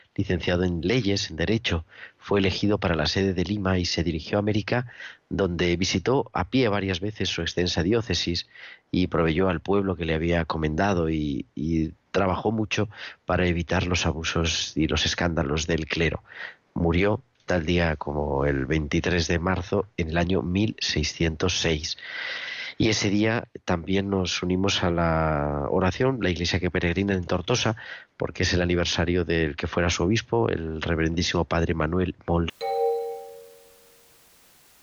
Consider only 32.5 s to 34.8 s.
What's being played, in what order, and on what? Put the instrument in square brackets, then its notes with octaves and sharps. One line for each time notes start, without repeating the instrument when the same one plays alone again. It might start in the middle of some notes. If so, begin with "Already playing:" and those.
[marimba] A#4 C#5 G5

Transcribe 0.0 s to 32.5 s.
licenciado en leyes, en derecho, fue elegido para la sede de Lima y se dirigió a América, donde visitó a pie varias veces su extensa diócesis y proveyó al pueblo que le había comendado y, y trabajó mucho para evitar los abusos y los escándalos del clero. Murió tal día como el 23 de marzo en el año 1606. Y ese día también nos unimos a la oración, la iglesia que peregrina en Tortosa, porque es el aniversario del que fuera su obispo, el reverendísimo padre Manuel Mol